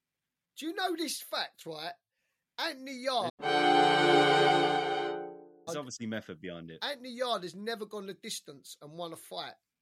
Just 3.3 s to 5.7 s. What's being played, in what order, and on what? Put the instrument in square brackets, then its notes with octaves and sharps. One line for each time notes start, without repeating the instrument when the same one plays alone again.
[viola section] D3 F3 G#4 F#5 G5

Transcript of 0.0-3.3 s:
Do you know this fact, right? Anthony Yarde.